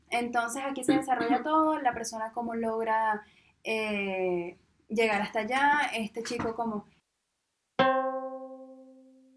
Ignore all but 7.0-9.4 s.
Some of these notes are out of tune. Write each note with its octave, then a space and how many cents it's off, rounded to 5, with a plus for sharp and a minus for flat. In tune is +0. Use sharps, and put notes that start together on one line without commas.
C4 +0 C5 +35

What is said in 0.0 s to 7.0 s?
Entonces aquí se desarrolla todo, la persona cómo logra eh, llegar hasta allá, este chico como,